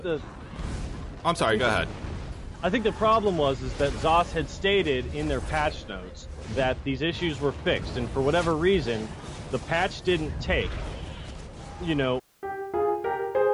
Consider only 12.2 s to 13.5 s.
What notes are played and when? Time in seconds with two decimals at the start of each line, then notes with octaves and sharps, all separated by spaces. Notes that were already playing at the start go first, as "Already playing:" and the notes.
12.43 G4
12.74 F4 G#4
13.04 G4 A#4
13.35 G#4 C5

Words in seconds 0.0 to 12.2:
the, the I'm sorry. Go ahead. I think the problem was is that Zos had stated in their patch notes that these issues were fixed, and for whatever reason, the patch didn't take. You know,